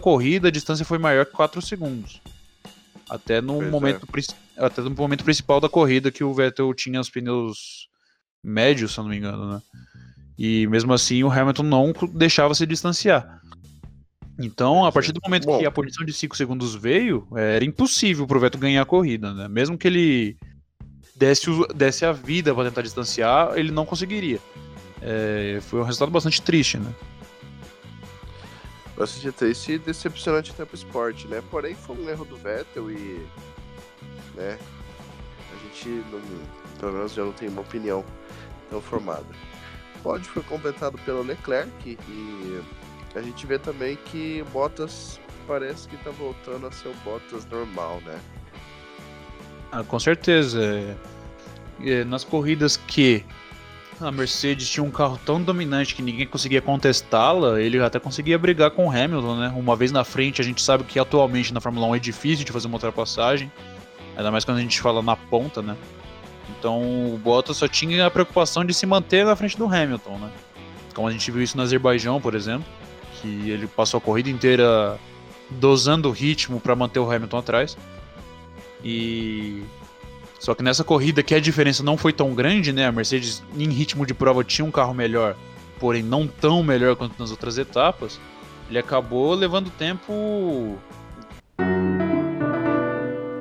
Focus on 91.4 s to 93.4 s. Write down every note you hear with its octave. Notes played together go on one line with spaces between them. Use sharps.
F#2 F#4
D3
E4
D3
B2 D4
E4
B3 D4
B3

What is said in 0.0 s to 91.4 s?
corrida a distância foi maior que 4 segundos. Até no, momento, é. Até no momento principal da corrida que o Vettel tinha os pneus médios, se eu não me engano, né? E mesmo assim o Hamilton não deixava se distanciar. Então, a partir do momento Bom. que a punição de 5 segundos veio, é, era impossível pro Vettel ganhar a corrida, né? Mesmo que ele desse, desse a vida para tentar distanciar, ele não conseguiria. É, foi um resultado bastante triste, né? Bastante triste e decepcionante até pro esporte, né? Porém, foi um erro do Vettel e. né? A gente, não, pelo menos, já não tem uma opinião tão formada. O pódio foi completado pelo Leclerc e a gente vê também que Bottas parece que tá voltando a ser o Bottas normal, né? Ah, com certeza. É, é, nas corridas que a Mercedes tinha um carro tão dominante que ninguém conseguia contestá-la, ele até conseguia brigar com o Hamilton, né? Uma vez na frente, a gente sabe que atualmente na Fórmula 1 é difícil de fazer uma ultrapassagem, ainda mais quando a gente fala na ponta, né? Então o Bottas só tinha a preocupação de se manter na frente do Hamilton, né? Como a gente viu isso no Azerbaijão, por exemplo que ele passou a corrida inteira dosando o ritmo para manter o Hamilton atrás. E só que nessa corrida que a diferença não foi tão grande, né? A Mercedes em ritmo de prova tinha um carro melhor, porém não tão melhor quanto nas outras etapas. Ele acabou levando tempo